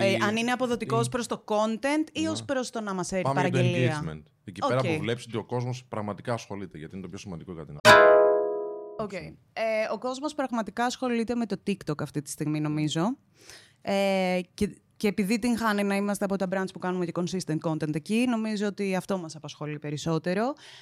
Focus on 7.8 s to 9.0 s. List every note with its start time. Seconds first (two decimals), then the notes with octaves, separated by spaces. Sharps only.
7.85 E4 F4 G#4 B4 C5 D#5